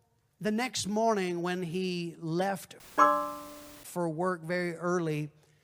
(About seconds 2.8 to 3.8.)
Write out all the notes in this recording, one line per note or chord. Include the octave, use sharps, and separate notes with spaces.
D4 D5 C6 D6 E6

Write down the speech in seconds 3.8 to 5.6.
for work very early,